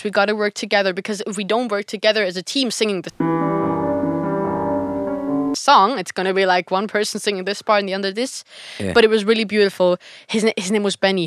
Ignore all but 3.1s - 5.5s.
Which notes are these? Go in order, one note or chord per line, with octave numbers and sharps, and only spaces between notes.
E3
G3
F#2
D4
E3
G3
F#2
D4
G3
C#4
D3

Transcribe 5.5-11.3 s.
song, it's gonna be like one person singing this part and the other this. Yeah. But it was really beautiful. His his name was Benny.